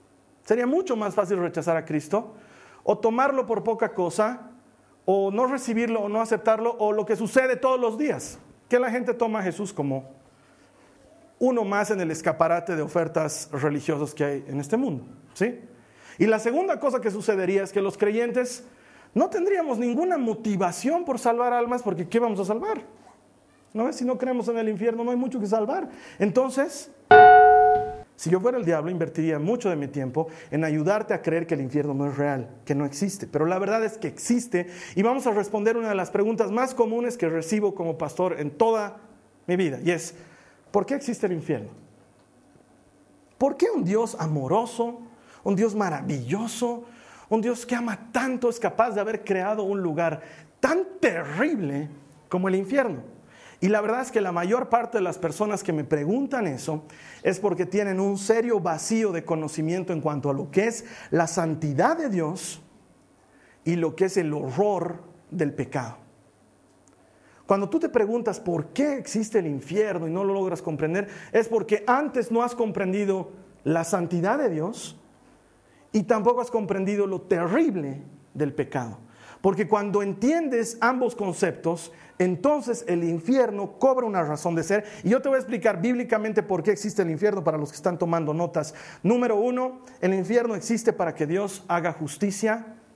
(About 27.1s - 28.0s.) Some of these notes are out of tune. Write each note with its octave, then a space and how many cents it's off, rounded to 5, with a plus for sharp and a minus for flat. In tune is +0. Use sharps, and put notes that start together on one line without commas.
A4 -45 F#5 -20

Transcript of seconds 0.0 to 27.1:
Sería mucho más fácil rechazar a Cristo o tomarlo por poca cosa o no recibirlo o no aceptarlo, o lo que sucede todos los días, que la gente toma a Jesús como uno más en el escaparate de ofertas religiosas que hay en este mundo. ¿sí? Y la segunda cosa que sucedería es que los creyentes no tendríamos ninguna motivación por salvar almas, porque ¿qué vamos a salvar? ¿No Si no creemos en el infierno, no hay mucho que salvar. Entonces,